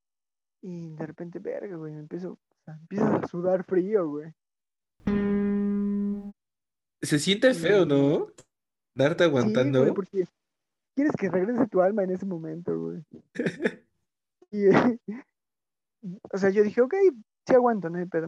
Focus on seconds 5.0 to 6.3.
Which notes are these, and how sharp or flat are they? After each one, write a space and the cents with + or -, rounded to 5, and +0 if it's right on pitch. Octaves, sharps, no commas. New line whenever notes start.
G#3 -45